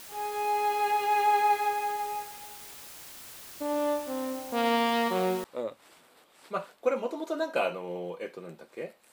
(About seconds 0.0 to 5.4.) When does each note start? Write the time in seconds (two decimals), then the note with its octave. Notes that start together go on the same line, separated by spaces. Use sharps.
0.14 G#4 G#5
3.61 D4
4.07 C4
4.53 A#3
5.10 F#3